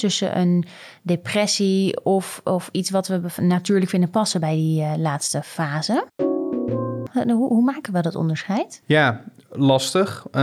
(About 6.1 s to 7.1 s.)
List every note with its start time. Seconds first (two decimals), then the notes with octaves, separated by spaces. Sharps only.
6.19 C#4 D#4 E4 F#4 C#5
6.53 B3 A#4
6.68 A#2 C5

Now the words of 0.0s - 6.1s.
tussen een depressie of, of iets wat we natuurlijk vinden passen bij die uh, laatste fase.